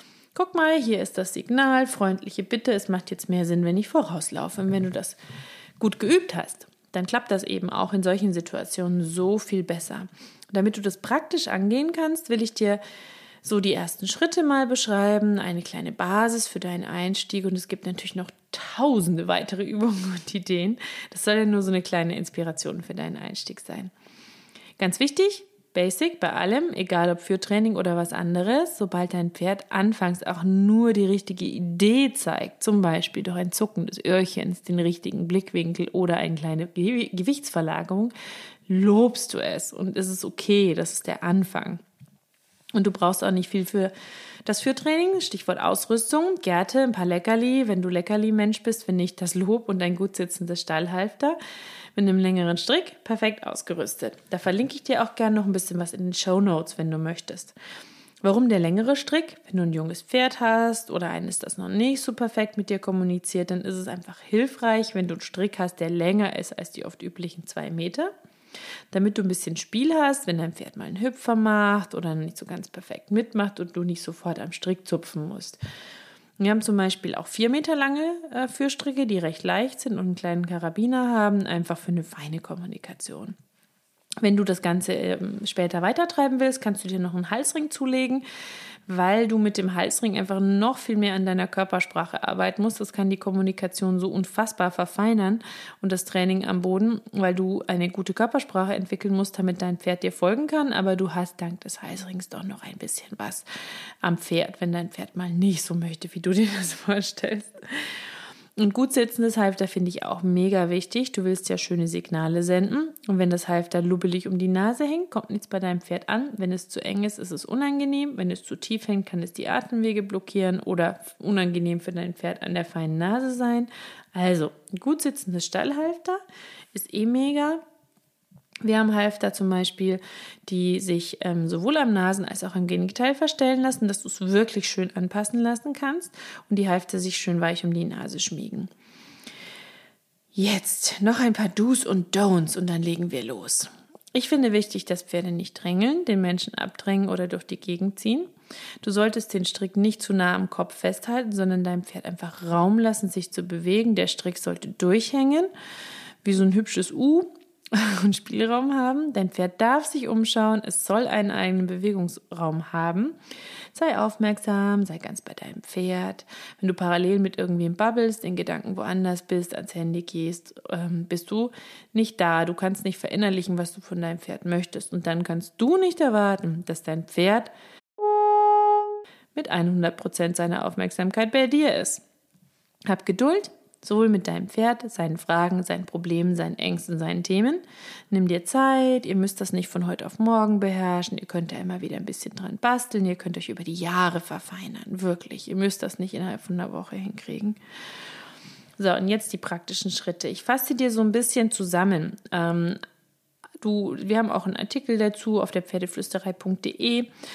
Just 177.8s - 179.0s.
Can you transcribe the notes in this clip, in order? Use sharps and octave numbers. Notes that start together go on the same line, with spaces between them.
G#4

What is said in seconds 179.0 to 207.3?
mit 100 Prozent seiner Aufmerksamkeit bei dir ist. Hab Geduld, Sowohl mit deinem Pferd, seinen Fragen, seinen Problemen, seinen Ängsten, seinen Themen. Nimm dir Zeit, ihr müsst das nicht von heute auf morgen beherrschen, ihr könnt da immer wieder ein bisschen dran basteln, ihr könnt euch über die Jahre verfeinern, wirklich. Ihr müsst das nicht innerhalb von einer Woche hinkriegen. So, und jetzt die praktischen Schritte. Ich fasse dir so ein bisschen zusammen. Ähm, Du, wir haben auch einen Artikel dazu auf der Pferdeflüsterei.de